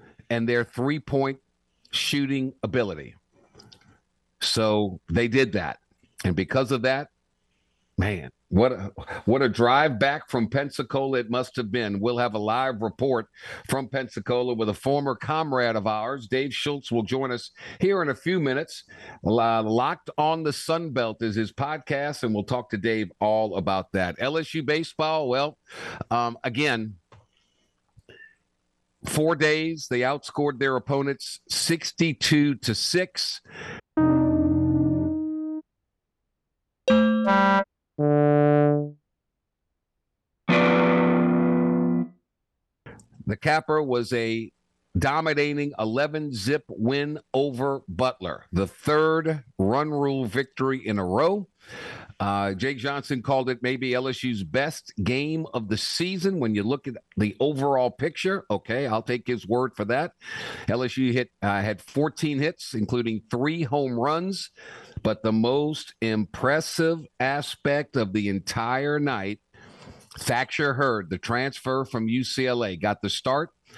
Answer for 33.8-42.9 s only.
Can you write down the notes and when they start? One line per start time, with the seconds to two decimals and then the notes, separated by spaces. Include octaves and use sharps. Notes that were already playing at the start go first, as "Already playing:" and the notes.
33.97 F2 C3 D4 D#4
36.88 A3 C5
37.26 G3
38.00 D3
40.49 F3 B3 F4 B4 D5